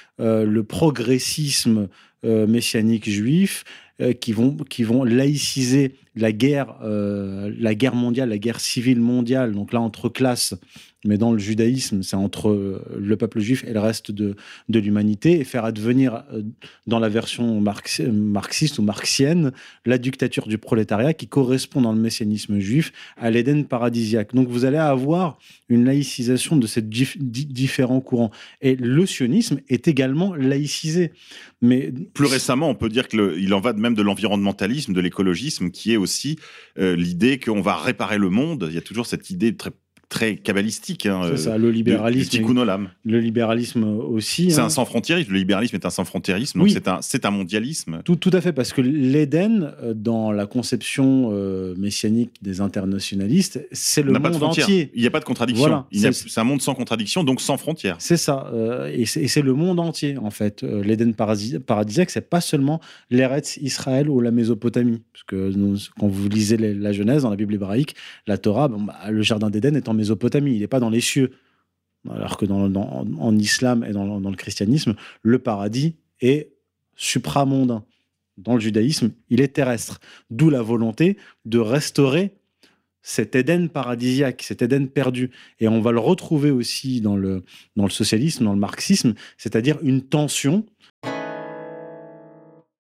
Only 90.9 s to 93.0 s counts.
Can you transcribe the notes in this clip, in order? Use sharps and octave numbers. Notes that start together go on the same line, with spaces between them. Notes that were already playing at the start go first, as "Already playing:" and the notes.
D#3 E3 A3 C#4 B4 D#5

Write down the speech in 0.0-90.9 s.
euh, le progressisme euh, messianique juif, euh, qui vont qui vont laïciser la guerre euh, la guerre mondiale, la guerre civile mondiale. Donc là entre classes, mais dans le judaïsme, c'est entre le peuple juif et le reste de de l'humanité et faire advenir dans la version marxiste ou marxienne la dictature du prolétariat qui correspond dans le messianisme juif à l'Éden paradisiaque. Donc vous allez avoir une laïcisation de ces différents courants et le sionisme est également laïcisé. Mais plus récemment, on peut dire qu'il en va de même de l'environnementalisme, de l'écologisme, qui est aussi euh, l'idée qu'on va réparer le monde. Il y a toujours cette idée très très kabbalistique. Hein, c'est ça, le libéralisme. Du, le libéralisme aussi. C'est hein. un sans-frontiérisme. Le libéralisme est un sans-frontiérisme. Donc c'est un, c'est un mondialisme. Tout, tout à fait, parce que l'Éden, euh, dans la conception euh, messianique des internationalistes, c'est le monde entier. Il n'y a pas de contradiction. Voilà, c'est un monde sans contradiction, donc sans frontières. C'est ça. Euh, et c'est le monde entier, en fait. L'Éden paradisiaque, c'est pas seulement l'Eretz Israël ou la Mésopotamie. Parce que quand vous lisez la Genèse dans la Bible hébraïque, la Torah, bah, le jardin d'Éden est en Mésopotamie, il n'est pas dans les cieux. Alors que dans, en islam et dans, le christianisme, le paradis est supramondain. Dans le judaïsme, il est terrestre. D'où la volonté de restaurer cet Éden paradisiaque, cet Éden perdu. Et on va le retrouver aussi dans le, dans le socialisme, dans le marxisme, c'est-à-dire une tension